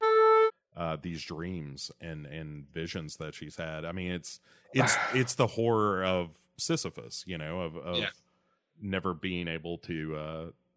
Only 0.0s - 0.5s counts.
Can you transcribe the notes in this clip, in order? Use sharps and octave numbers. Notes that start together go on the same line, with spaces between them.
A4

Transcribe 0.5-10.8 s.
uh, these dreams and and visions that she's had. I mean, it's it's it's the horror of Sisyphus, you know, of of Yeah. never being able to uh,